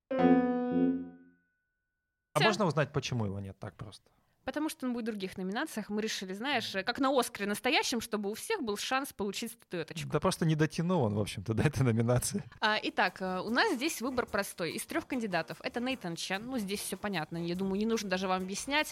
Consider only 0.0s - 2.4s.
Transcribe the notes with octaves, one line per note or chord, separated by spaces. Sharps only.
C4
F2 B3
F2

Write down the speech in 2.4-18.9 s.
а можно узнать, почему его нет так просто? Потому что он будет в других номинациях. Мы решили, знаешь, как на Оскаре настоящем, чтобы у всех был шанс получить статуэточку. Да просто не дотянул он, в общем-то, до этой номинации. А, итак, э, у нас здесь выбор простой. Из трех кандидатов это Нейтан Чен. Ну, здесь все понятно. Я думаю, не нужно даже вам объяснять.